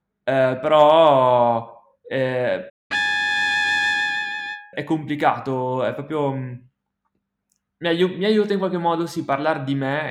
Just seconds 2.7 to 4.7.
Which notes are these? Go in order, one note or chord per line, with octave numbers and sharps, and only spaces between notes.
G#5 A6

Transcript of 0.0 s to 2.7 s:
Eh, però eh,